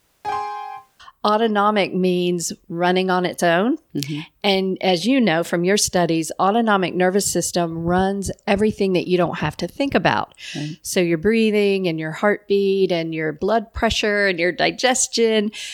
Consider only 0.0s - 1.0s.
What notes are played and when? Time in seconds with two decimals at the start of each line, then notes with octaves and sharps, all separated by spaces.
0.25 G#4
0.28 G5
0.32 C6